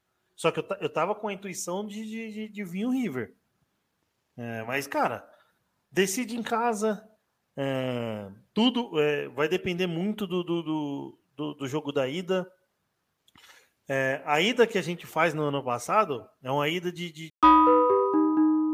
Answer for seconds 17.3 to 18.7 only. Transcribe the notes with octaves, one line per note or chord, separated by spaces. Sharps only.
D#4 B5 D#6
B4
G4
D#4
D#4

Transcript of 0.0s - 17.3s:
Só que eu, eu tava com a intuição de, de, de, de vir o River. É, mas, cara, decide em casa. é, tudo é, vai depender muito do, do, do- do jogo da ida. É, a ida que a gente faz no ano passado é uma ida de, de,